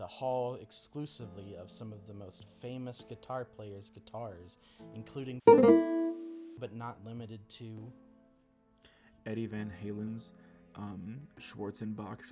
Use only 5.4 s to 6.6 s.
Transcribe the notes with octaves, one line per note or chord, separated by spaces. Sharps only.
A#4
D4
C4
A#3
E4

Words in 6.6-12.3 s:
but not limited to Eddie Van Halen's um, Schwarzenbach